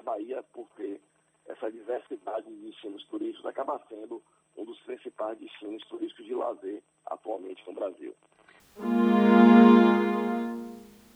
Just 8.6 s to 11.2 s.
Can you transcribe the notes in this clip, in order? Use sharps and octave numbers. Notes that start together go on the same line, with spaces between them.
G#3 A#3 F4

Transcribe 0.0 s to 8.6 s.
Bahia, por ter essa diversidade de destinos turísticos, acaba sendo um dos principais destinos turísticos de lazer atualmente no Brasil.